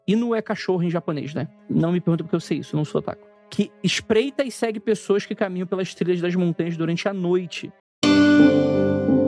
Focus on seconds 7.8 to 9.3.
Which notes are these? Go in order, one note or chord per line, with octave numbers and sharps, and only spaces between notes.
G2 D4
D3 C4
G2
D3 C4